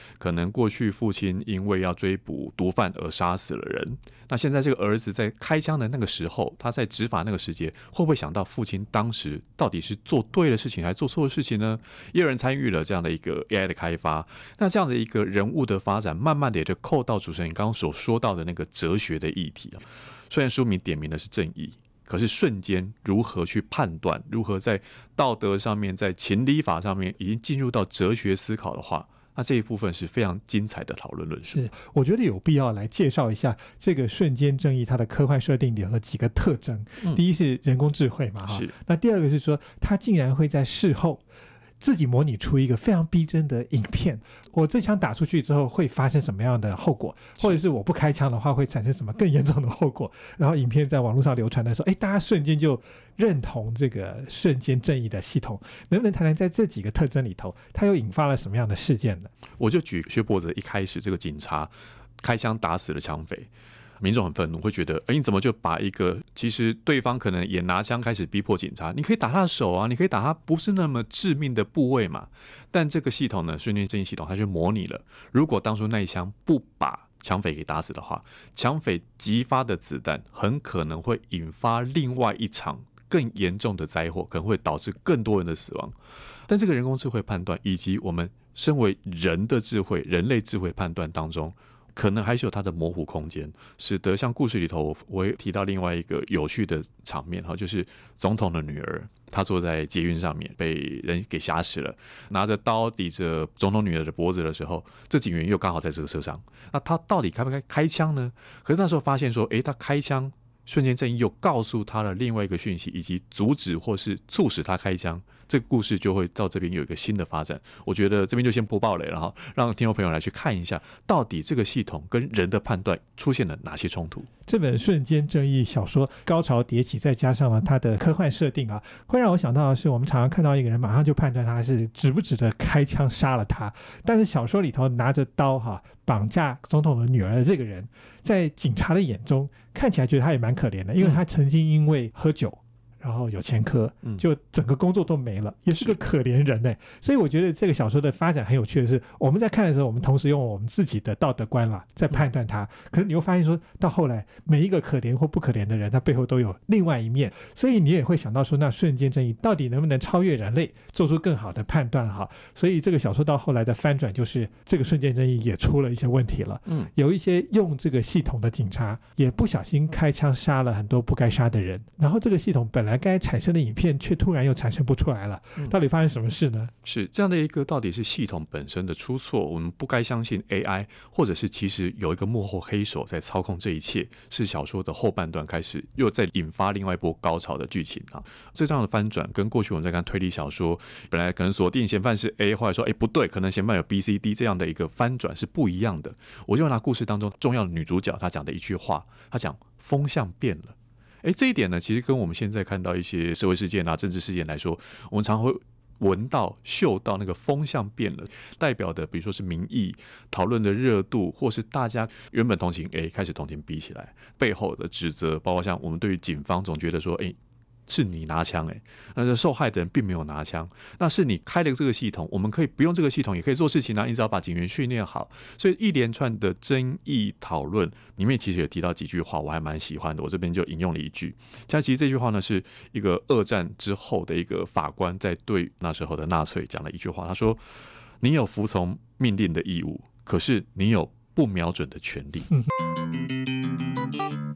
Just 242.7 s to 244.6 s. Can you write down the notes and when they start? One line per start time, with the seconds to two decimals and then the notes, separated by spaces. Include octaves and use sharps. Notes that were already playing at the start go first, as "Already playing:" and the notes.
Already playing: C5
242.79 E2
242.97 E2
243.14 C3
243.30 C3
243.47 C3
243.64 E2
243.80 C3
243.96 D2 B4
244.14 D3
244.19 G4
244.31 D2